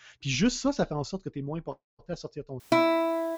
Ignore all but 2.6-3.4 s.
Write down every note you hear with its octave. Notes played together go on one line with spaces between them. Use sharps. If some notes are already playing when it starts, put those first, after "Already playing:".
E4